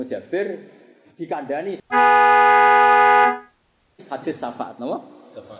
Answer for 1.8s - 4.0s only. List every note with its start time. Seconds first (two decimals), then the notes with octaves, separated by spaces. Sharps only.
1.91 B3 G#4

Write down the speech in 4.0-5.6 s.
hadis syafaat, no?